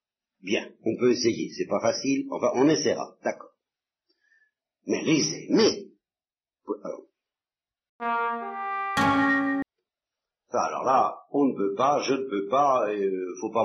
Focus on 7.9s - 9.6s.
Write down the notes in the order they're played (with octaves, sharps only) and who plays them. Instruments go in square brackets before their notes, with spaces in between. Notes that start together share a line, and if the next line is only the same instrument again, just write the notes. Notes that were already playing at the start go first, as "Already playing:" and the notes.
[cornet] A#3
G4
[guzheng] C#4 C#5 [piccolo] A#6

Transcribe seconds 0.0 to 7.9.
bien, on peut essayer, c'est pas facile, enfin, on essaiera, d'accord. Mais les aimer, alors,